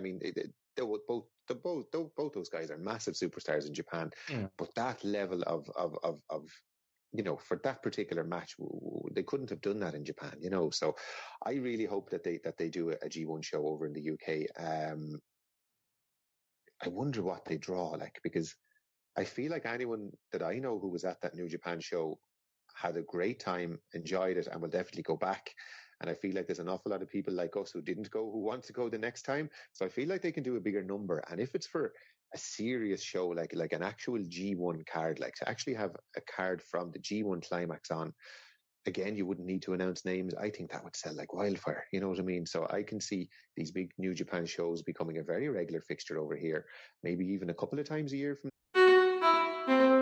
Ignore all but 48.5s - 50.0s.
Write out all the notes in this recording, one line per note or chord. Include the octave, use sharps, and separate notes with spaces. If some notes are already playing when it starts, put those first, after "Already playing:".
F#4
E4
C4